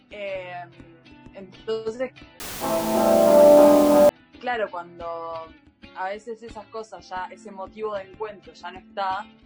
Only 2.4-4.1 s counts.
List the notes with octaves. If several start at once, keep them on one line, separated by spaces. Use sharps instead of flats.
C3 E3 A3 C4
B2 G3 C4
G3 A#3 D4 G4
B2 G#3 B3
D3 G3 B3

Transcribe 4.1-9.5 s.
claro, cuando a veces esas cosas ya, ese motivo de encuentro ya no está,